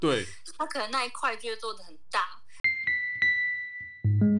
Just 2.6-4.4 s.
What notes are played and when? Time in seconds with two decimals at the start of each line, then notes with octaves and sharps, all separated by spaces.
2.64 C7
2.87 B6
3.22 B6
4.05 G#2
4.21 G#3